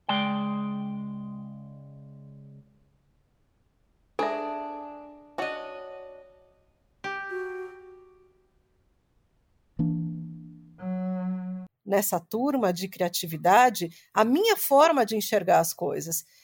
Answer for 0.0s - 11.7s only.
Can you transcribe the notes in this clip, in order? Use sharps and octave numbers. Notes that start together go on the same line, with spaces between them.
C#2 G#3 D5 G5
D4 G#4 A4 E5
D4 F#4 C#5 D#5 F#5
G4
F#4
E3 A#3 D4
F#3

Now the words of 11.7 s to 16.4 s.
nessa turma de criatividade a minha forma de enxergar as coisas.